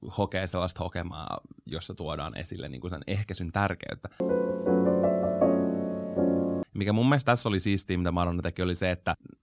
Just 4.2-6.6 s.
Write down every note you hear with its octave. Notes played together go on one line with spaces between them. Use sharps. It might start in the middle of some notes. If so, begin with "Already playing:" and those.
Already playing: F#3 A3 C#4 F4 C5
B4
C5
F#3 A3 C#4 F4 B4 C#5
C5 D5
D5 E5
D5 E5
F#3 A3 C#4 F4 C#5 D#5
F#3 A3 C#4 F4 C5 D5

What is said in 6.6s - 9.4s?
Mikä mun mielestä tässä oli siistiä, mitä Madonna teki, oli se, että